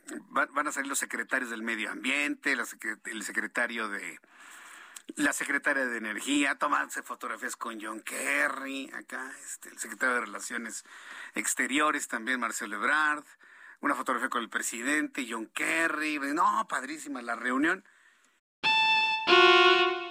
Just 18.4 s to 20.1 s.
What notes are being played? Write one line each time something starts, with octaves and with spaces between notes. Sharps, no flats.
A5
F4 F#4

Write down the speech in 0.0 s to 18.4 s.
van a salir los secretarios del medio ambiente, el secretario de, la secretaria de Energía, tomándose fotografías con John Kerry, acá, este, el secretario de Relaciones Exteriores también, Marcelo Ebrard una fotografía con el presidente, John Kerry, no, padrísima la reunión.